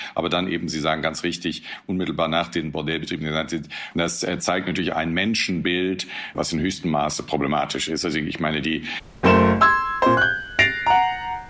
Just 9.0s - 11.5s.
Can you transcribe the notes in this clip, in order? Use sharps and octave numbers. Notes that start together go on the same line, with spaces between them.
F#1 F#2 A3 A#4 C5 E7
C6 E6 G#6
A#2 C5
F#6 G6
A6 A#6 C7 D7 F7
F#5 A#5